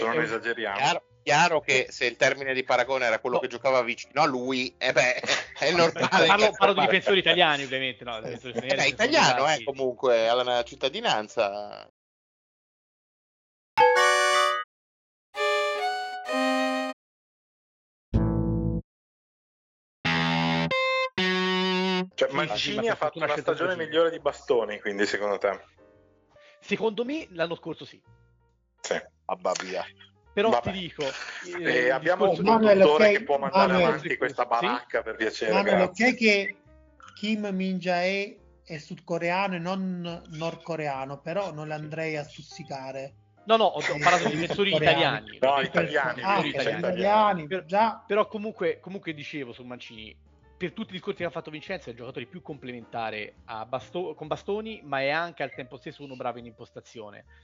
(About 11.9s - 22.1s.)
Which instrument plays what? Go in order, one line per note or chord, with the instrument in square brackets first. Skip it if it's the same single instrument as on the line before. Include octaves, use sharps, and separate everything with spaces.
[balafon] B4 G#5 A5 [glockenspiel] G#6 C#7
[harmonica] F#4 D5 [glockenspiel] F#6 A#6 F#7
[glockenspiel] D#6 B6 F#7
[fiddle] G#4 D5
F#5
C4 D#5
[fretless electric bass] A#1 A2 C3 E3
[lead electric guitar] E2
C5
F#3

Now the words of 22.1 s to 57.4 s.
Cioè, Mancini sì, ha fatto una stagione migliore di Bastoni, quindi secondo te? Secondo me l'anno scorso sì. Sì, abba via. Però Vabbè. ti dico, eh, eh abbiamo un Manuel, okay, che può mandare Manuel, avanti questa baracca sì? per piacere. Manuel, ok che Kim Min-jae è sudcoreano e non nordcoreano, però non l'andrei a stuzzicare. No, no, ho, ho parlato di difensori italiani. No, italiani. Ah, italiani. italiani. Per, già. Però comunque, comunque dicevo su Mancini, per tutti i discorsi che ha fatto Vincenzo, è il giocatore più complementare basto- con bastoni, ma è anche al tempo stesso uno bravo in impostazione.